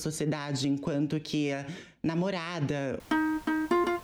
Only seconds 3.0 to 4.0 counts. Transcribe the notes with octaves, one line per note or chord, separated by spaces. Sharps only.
D#4
D#4
F4
F4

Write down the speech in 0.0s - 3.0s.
sociedade enquanto que a namorada